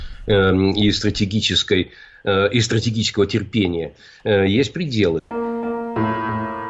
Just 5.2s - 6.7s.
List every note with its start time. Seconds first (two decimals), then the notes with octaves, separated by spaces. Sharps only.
5.31 A#3
5.63 A#3
5.96 A2
6.29 A2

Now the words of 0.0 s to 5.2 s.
э, и стратегической Э, и стратегического терпения. Э, есть пределы,